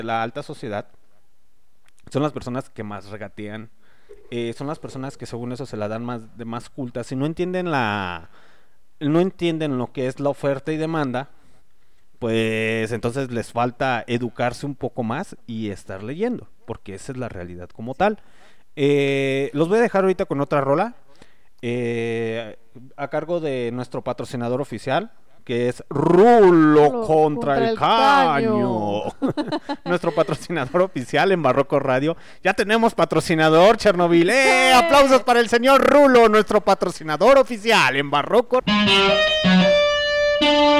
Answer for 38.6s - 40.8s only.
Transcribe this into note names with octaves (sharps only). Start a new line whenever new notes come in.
G#3
G3
D#5
D#5
F#3
D5
D4